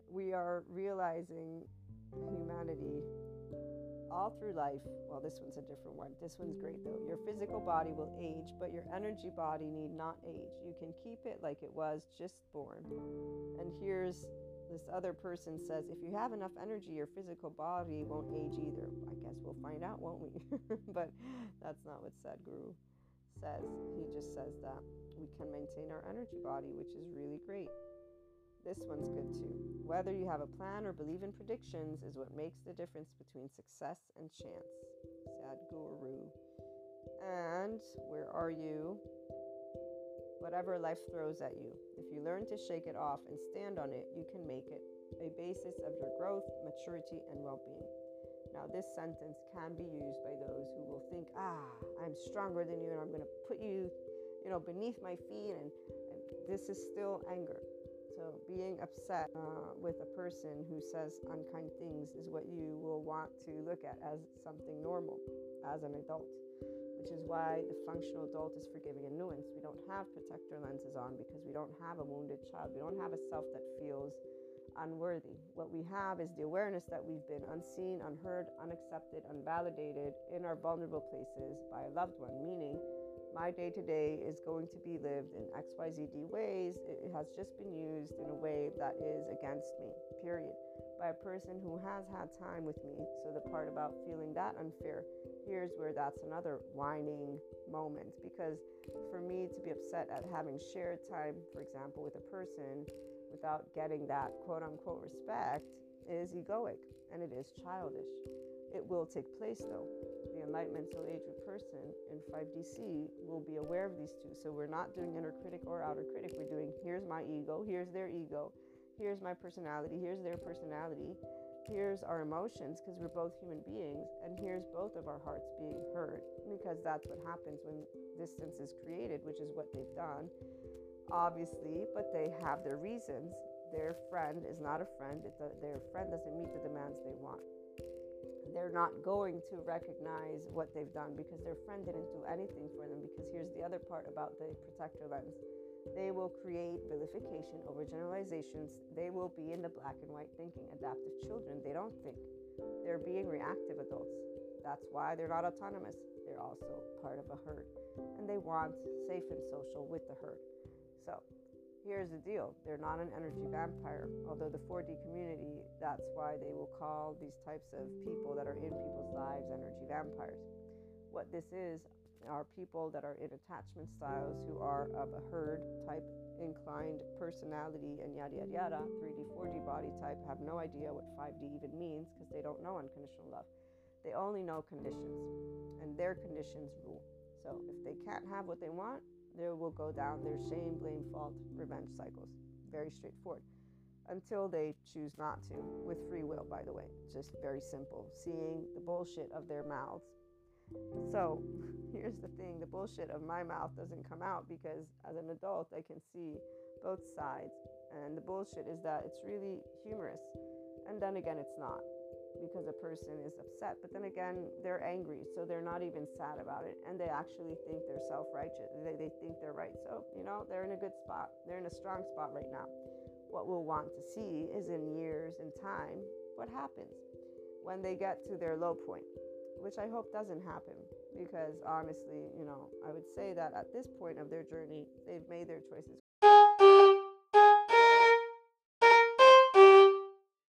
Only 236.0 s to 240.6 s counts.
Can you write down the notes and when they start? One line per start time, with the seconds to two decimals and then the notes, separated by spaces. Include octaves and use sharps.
236.23 G#4
236.60 G4
237.34 G#4
237.71 A#4
238.82 A#4
239.19 C5
239.56 G4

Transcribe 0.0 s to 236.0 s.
we are realizing humanity all through life. Well, this one's a different one. This one's great though. Your physical body will age, but your energy body need not age. You can keep it like it was just born. And here's this other person says if you have enough energy, your physical body won't age either. I guess we'll find out, won't we? but that's not what Sadhguru says. He just says that we can maintain our energy body, which is really great. This one's good too. Whether you have a plan or believe in predictions is what makes the difference between success and chance. Sadhguru. And where are you? Whatever life throws at you, if you learn to shake it off and stand on it, you can make it a basis of your growth, maturity, and well being. Now, this sentence can be used by those who will think, ah, I'm stronger than you and I'm going to put you, you know, beneath my feet. And, and this is still anger. So, being upset uh, with a person who says unkind things is what you will want to look at as something normal as an adult, which is why the functional adult is forgiving and nuanced. We don't have protector lenses on because we don't have a wounded child. We don't have a self that feels unworthy. What we have is the awareness that we've been unseen, unheard, unaccepted, unvalidated in our vulnerable places by a loved one, meaning my day to day is going to be lived in XYZD ways. It has just been used in a way that is against me, period, by a person who has had time with me. So, the part about feeling that unfair, here's where that's another whining moment. Because for me to be upset at having shared time, for example, with a person without getting that quote unquote respect is egoic and it is childish. It will take place though. The enlightenment soul age person in 5DC will be aware of these two. So we're not doing inner critic or outer critic. We're doing here's my ego, here's their ego, here's my personality, here's their personality, here's our emotions because we're both human beings, and here's both of our hearts being heard because that's what happens when distance is created, which is what they've done obviously, but they have their reasons. Their friend is not a friend, their friend doesn't meet the demands they want. They're not going to recognize what they've done because their friend didn't do anything for them. Because here's the other part about the protector lens they will create vilification over generalizations. They will be in the black and white thinking, adaptive children. They don't think, they're being reactive adults. That's why they're not autonomous. They're also part of a herd. And they want safe and social with the herd. So here's the deal. They're not an energy vampire, although the 4D community, that's why they will call these types of people that are in people's lives energy vampires. What this is are people that are in attachment styles who are of a herd type inclined personality and yada yada yada. 3d 4d body type have no idea what 5d even means because they don't know unconditional love. They only know conditions and their conditions rule. So if they can't have what they want there will go down their shame, blame, fault, revenge cycles. Very straightforward. Until they choose not to, with free will, by the way. Just very simple. Seeing the bullshit of their mouths. So here's the thing the bullshit of my mouth doesn't come out because as an adult, I can see both sides. And the bullshit is that it's really humorous. And then again, it's not because a person is upset. But then again, they're angry, so they're not even sad about it. And they actually think they're self righteous. They, they think they're right. So, you know, they're in a good spot. They're in a strong spot right now. What we'll want to see is in years and time what happens when they get to their low point, which I hope doesn't happen because honestly, you know, I would say that at this point of their journey, they've made their choices